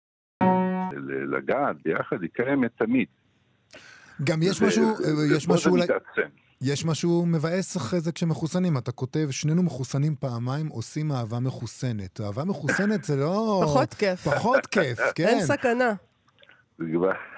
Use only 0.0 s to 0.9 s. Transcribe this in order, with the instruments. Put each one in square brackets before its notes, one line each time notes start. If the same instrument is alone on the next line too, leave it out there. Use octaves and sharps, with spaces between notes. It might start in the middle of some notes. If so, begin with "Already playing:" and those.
[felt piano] F#3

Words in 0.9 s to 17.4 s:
לגעת ביחד, היא קיימת תמיד. גם יש משהו, יש משהו אולי... יש משהו מבאס אחרי זה כשמחוסנים. אתה כותב, שנינו מחוסנים פעמיים, עושים אהבה מחוסנת. אהבה מחוסנת זה לא... פחות כיף. פחות כיף, כן. אין סכנה.